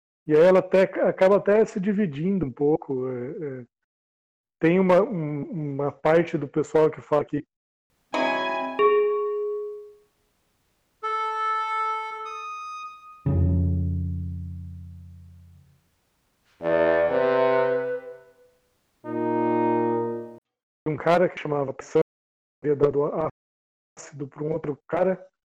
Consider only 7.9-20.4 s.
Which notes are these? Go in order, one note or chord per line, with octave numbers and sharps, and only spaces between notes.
F#3 G#3 C4 E4 G#5 B5
G#4
A4
D#6
F2 C#3
E2 D5
C3 B4
A#2 D#4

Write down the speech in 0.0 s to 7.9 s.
e aí ela até, acaba até se dividindo um pouco. é, é. tem uma, um- uma parte do pessoal que fala que